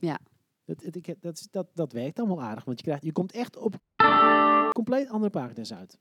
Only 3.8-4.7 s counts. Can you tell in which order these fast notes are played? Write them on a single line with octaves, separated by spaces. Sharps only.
A4 D4 A3 G4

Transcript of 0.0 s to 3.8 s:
Ja. Dat, dat, is- dat, dat werkt dan wel aardig, want je, krijgt, je komt echt op